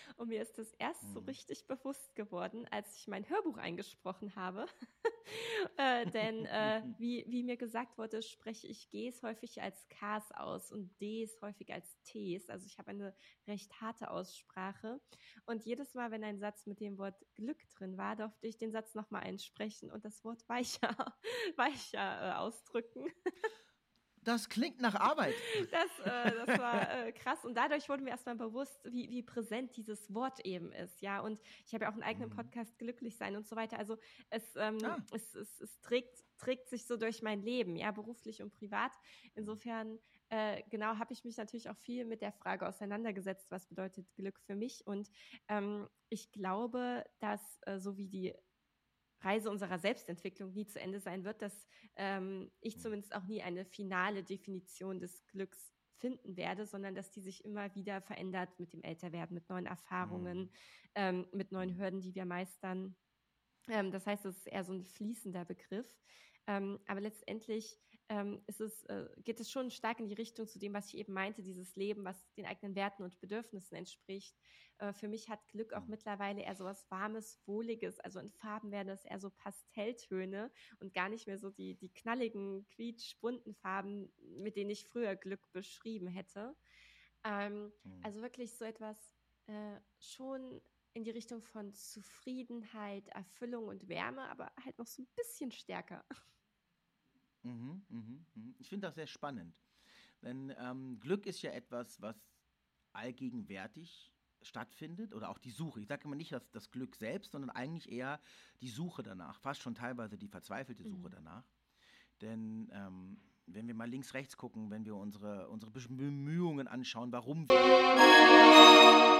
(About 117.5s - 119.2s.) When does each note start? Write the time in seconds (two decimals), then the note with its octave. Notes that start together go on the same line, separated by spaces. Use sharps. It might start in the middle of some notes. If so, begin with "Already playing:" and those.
Already playing: C4 F#4
117.97 A#3 D#4 F#4 G#6
118.51 D#6